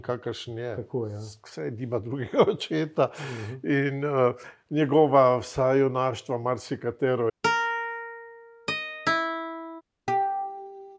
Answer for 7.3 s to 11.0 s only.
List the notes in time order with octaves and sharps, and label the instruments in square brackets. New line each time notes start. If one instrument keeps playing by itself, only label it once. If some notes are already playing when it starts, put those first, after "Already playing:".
[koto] A#4
D#5
E4
[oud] G4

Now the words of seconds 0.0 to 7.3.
kakršen je. Tako, ja. Vse ima drugega očeta. In uh, njegova vsa junaštva, marsikatero